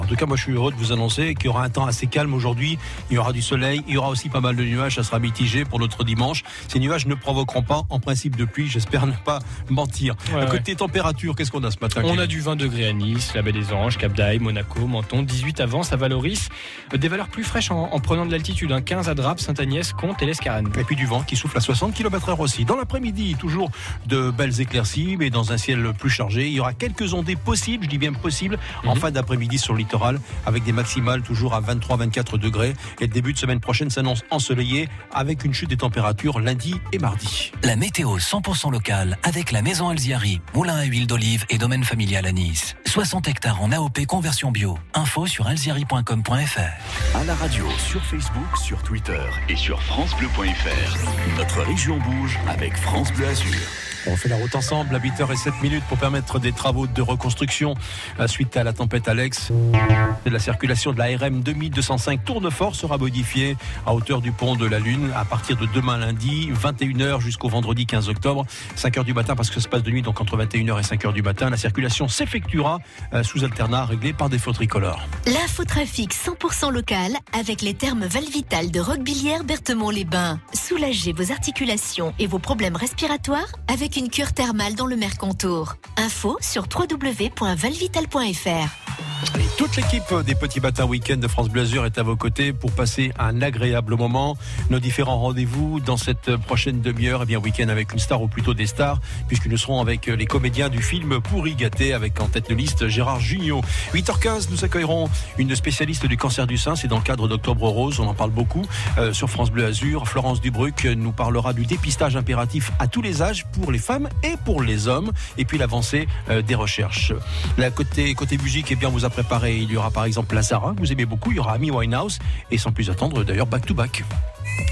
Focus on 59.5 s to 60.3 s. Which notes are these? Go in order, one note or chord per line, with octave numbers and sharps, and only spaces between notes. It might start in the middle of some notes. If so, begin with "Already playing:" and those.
Already playing: A#2
A2
A2